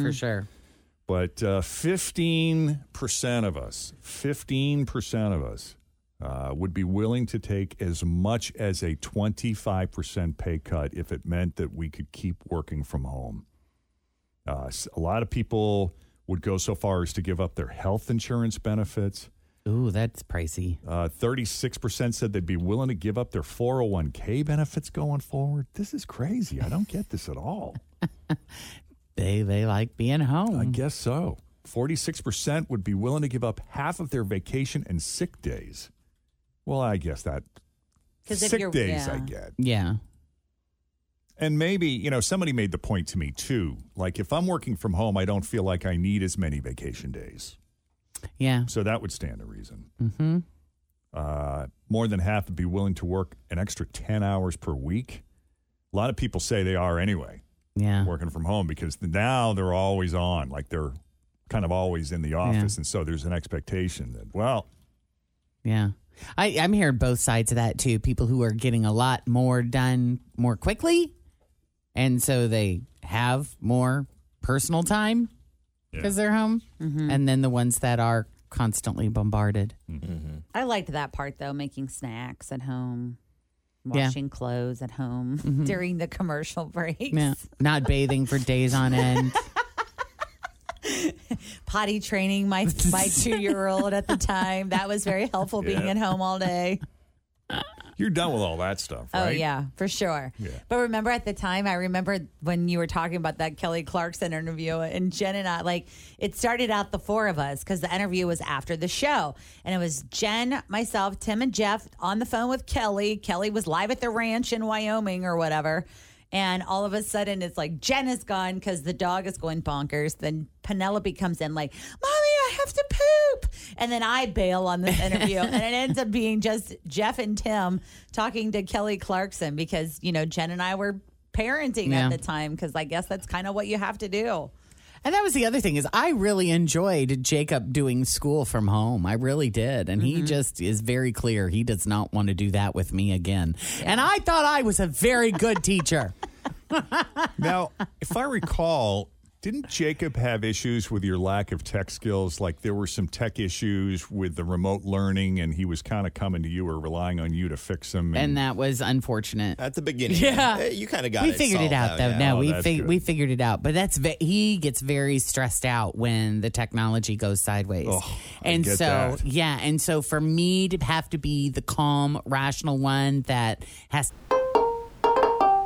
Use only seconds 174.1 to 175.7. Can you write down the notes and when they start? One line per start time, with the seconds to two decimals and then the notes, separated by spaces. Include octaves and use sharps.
174.31 C5
174.55 A#4
175.04 A#4
175.16 C5
175.23 A#4
175.41 G4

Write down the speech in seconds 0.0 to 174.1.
for sure. But uh, 15% of us, 15% of us uh, would be willing to take as much as a 25% pay cut if it meant that we could keep working from home. Uh, a lot of people would go so far as to give up their health insurance benefits. Ooh, that's pricey. Uh, 36% said they'd be willing to give up their 401k benefits going forward. This is crazy. I don't get this at all. They they like being home. I guess so. 46% would be willing to give up half of their vacation and sick days. Well, I guess that 'Cause if sick you're- days I yeah. get. Yeah. And maybe, you know, somebody made the point to me too. Like if I'm working from home, I don't feel like I need as many vacation days. Yeah. So that would stand to reason. Mm-hmm. Uh, more than half would be willing to work an extra 10 hours per week. A lot of people say they are anyway, Yeah. working from home because now they're always on, like they're kind of always in the office. And so there's an expectation that, well, Yeah. I, I'm hearing both sides of that too. People who are getting a lot more done more quickly. And so they have more personal time because they're home. And then the ones that are constantly bombarded. I liked that part though, making snacks at home, Yeah. washing clothes at home Mhm. during the commercial breaks. Yeah. Not bathing for days on end. Potty training my my two year old at the time. That was very helpful being Yeah. at home all day. you're done with all that stuff, Oh right? yeah, for sure. Yeah. But remember at the time, I remember when you were talking about that Kelly Clarkson interview, and Jen and I, like, it started out the four of us because the interview was after the show, and it was Jen, myself, Tim, and Jeff on the phone with Kelly. Kelly was live at the ranch in Wyoming or whatever. And all of a sudden, it's like Jen is gone because the dog is going bonkers. Then Penelope comes in, like, Mommy, I have to poop. And then I bail on this interview. and it ends up being just Jeff and Tim talking to Kelly Clarkson because, you know, Jen and I were parenting Yeah. at the time because I guess that's kind of what you have to do. And that was the other thing is I really enjoyed Jacob doing school from home. I really did. And he mm-hmm. just is very clear he does not want to do that with me again. And I thought I was a very good teacher. Now, if I recall, didn't Jacob have issues with your lack of tech skills? Like there were some tech issues with the remote learning, and he was kind of coming to you or relying on you to fix them. And that was unfortunate. At the beginning. Yeah. Eh, You kind of got we it. figured it solved out though. yeah. No, Oh, we fig- we figured it out. But that's ve- he gets very stressed out when the technology goes sideways. Oh, I and get so that. yeah, and so for me to have to be the calm, rational one that has